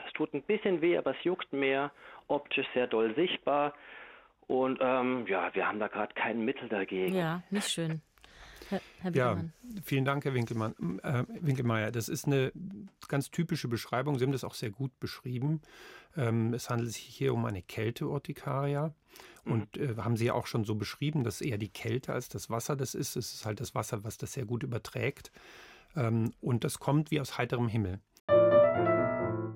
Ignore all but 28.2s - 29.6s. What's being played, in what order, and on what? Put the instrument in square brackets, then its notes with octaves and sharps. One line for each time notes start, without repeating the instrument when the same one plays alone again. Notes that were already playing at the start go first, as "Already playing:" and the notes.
[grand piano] A2 F3 D5
B1 D5
E5
A2 F3 F5
E5
B1
A2 F3